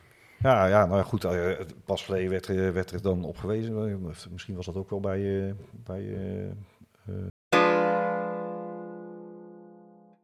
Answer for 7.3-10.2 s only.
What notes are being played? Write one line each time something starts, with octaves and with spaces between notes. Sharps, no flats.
F3 G#3 D4 F4 B4